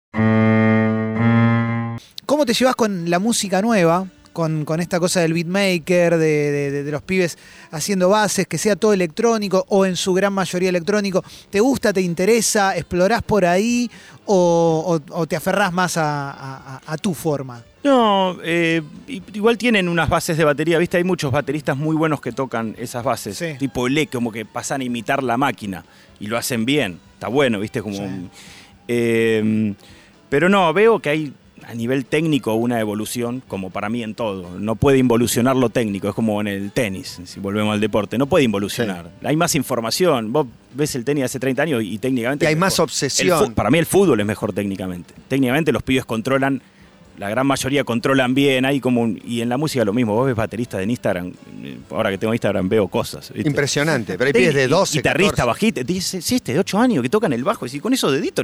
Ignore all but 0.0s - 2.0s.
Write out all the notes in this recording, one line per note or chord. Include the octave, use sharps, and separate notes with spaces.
A2
A#2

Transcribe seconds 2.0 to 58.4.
cómo te llevas con la música nueva, con, con esta cosa del beatmaker, de, de- los pibes haciendo bases, que sea todo electrónico o en su gran mayoría electrónico. ¿Te gusta, te interesa, explorás por ahí o, o- o te aferrás más a- a- a- a tu forma? No, eh, igual tienen unas bases de batería, ¿viste? Hay muchos bateristas muy buenos que tocan esas bases. Sí. Tipo le, como que pasan a imitar la máquina y lo hacen bien. Está bueno, ¿viste? Como. Sí. eh, pero no, veo que hay a nivel técnico una evolución, como para mí en todo. No puede involucionar lo técnico, es como en el tenis, si volvemos al deporte. No puede involucionar. Hay más información. Vos ves el tenis hace 30 años y técnicamente. Y hay más obsesión. Para mí el fútbol es mejor técnicamente. Técnicamente los pibes controlan, la gran mayoría controlan bien, hay como un- y en la música lo mismo, vos ves bateristas en Instagram, ahora que tengo Instagram veo cosas. ¿viste? Impresionante. Pero hay pibes de Y- 12, Guitarrista, 14. bajista, dice, sí, este de 8 años que tocan el bajo, y con esos deditos